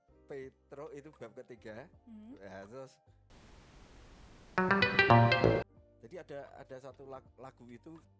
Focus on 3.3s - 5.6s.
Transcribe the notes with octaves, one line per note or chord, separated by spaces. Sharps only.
F#3
G3
B4
G4
A#2
C5
A1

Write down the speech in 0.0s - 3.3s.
Petro itu bab ketiga. Mhm. ya terus